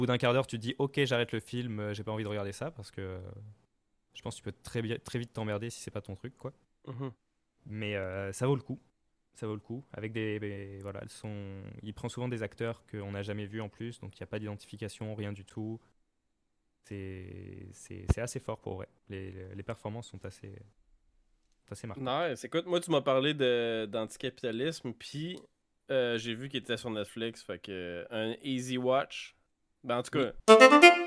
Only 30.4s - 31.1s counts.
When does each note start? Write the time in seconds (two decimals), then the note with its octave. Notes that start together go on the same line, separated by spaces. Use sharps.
30.49 A3
30.61 C4
30.71 D4
30.83 F4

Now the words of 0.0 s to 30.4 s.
d'un quart d'heure, tu te dis Ok, j'arrête le film, euh, j'ai pas envie de regarder ça parce que je pense que tu peux très, très vite t'emmerder si c'est pas ton truc, quoi. Mhm. Mais euh, ça vaut le coup. Ça vaut le coup. Avec des, des- voilà, sont. Il prend souvent des acteurs qu'on n'a jamais vus en plus, donc il n'y a pas d'identification, rien du tout. C'est assez fort pour vrai. Les, les performances sont assez assez marquantes. Nice. Écoute, moi, tu m'as parlé de- d'anticapitalisme, puis euh, j'ai vu qu'il était sur Netflix, fait que un Easy Watch. Ben, en tout cas,